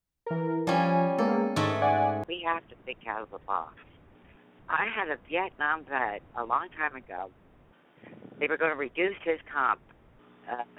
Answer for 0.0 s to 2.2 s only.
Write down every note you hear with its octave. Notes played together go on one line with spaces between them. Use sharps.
E3 A#4
F3 G3 C#4 G#5
G#3 A#3 B3 A4
G#2 D#3 A3 E5
D5 F#5 G#5